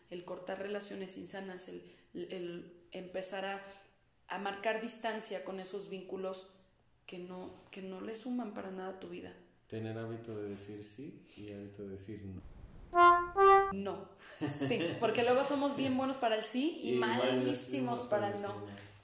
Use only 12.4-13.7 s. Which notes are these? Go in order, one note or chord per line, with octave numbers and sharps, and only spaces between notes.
F4
G4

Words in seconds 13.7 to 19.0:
No, sí, porque luego somos bien buenos para el sí y, malísimos para el no.